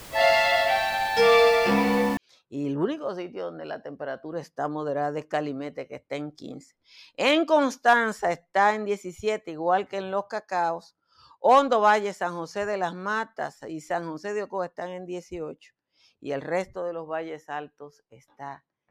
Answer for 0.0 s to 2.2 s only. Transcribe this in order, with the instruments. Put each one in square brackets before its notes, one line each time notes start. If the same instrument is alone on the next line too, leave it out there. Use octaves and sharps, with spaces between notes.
[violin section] C#5 E5 F5 [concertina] A5
[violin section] G5
[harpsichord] A#4 [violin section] E5 F5 D6
[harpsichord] C#2 [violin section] B3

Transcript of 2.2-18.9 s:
y el único sitio donde la temperatura está moderada es Calimete, que está en 15. En Constanza está en 17, igual que en Los Cacaos. Hondo Valle, San José de las Matas y San José de Ocoa están en 18. Y el resto de los valles altos está